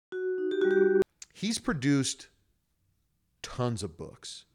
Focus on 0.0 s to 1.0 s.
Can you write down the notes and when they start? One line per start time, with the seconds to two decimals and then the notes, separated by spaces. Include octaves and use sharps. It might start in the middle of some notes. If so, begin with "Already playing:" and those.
0.12 F#4
0.38 D#4
0.51 G4
0.61 G3 F#4
0.71 G4